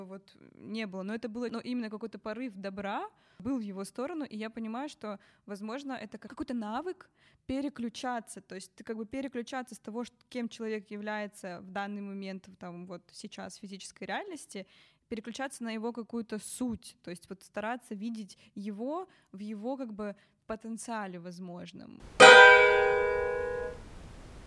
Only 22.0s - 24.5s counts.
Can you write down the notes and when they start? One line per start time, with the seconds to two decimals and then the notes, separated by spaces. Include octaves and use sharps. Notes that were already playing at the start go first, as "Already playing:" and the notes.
22.20 G#3 A#4 B4 D#5 G5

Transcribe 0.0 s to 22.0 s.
вот, не было, но это было, ну, именно какой-то порыв добра был в его сторону, и я понимаю, что, возможно, это какой-то навык переключаться, то есть ты как бы переключаться с того, кем человек является в данный момент, там, вот сейчас в физической реальности, переключаться на его какую-то суть, то есть вот стараться видеть его в его как бы потенциале возможном,